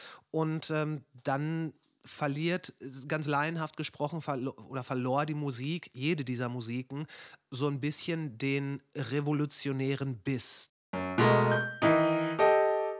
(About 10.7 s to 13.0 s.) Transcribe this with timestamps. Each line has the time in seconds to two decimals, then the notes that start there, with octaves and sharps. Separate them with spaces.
10.93 F#2
11.18 B2 G#3 A3 A#4
11.51 G6
11.82 D#3 E3 D#4
12.39 G4 A4 D#5